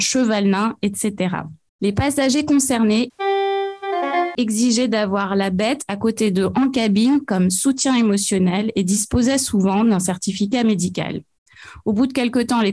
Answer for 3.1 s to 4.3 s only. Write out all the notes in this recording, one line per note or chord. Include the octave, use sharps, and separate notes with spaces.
G4
G4
F4
C#4
F4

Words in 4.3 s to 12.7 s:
exigeaient d'avoir la bête à côté d'eux en cabine comme soutien émotionnel et disposaient souvent d'un certificat médical. Au bout de quelque temps, les